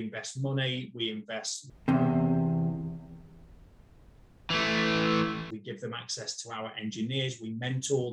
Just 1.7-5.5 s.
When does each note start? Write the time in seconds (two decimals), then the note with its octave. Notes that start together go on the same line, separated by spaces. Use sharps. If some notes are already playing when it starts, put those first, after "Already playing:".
1.88 E2 C3
4.50 E3 A3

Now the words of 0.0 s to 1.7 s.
invest money, we invest,